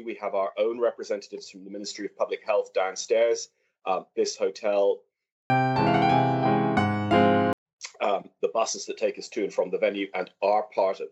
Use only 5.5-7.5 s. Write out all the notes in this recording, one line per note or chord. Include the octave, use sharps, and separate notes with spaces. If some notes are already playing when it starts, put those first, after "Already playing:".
Already playing: C3 G5
E3 G#3 C#4 A5
F5
F#5
G5
C3 G#5
E3 G#3 C#4 G5
G#2 F#5
F3 G#3 C4 F5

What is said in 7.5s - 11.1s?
um, the buses that take us to and from the venue and are part of